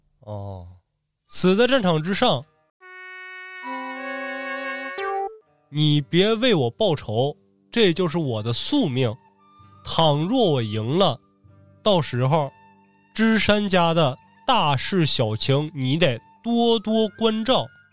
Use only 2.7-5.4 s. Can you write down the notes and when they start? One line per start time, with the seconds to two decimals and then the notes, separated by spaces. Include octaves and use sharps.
2.83 F#4
3.63 C4 B5
3.99 C#5
4.98 G4 A4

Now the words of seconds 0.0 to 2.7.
哦，死在战场之上，